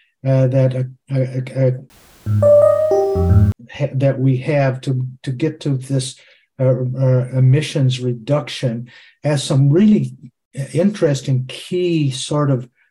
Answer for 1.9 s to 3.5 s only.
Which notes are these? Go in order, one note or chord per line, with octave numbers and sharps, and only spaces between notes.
G#2
D5
D#5
G4
F2
G#2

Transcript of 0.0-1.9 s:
uh, that uh, uh, uh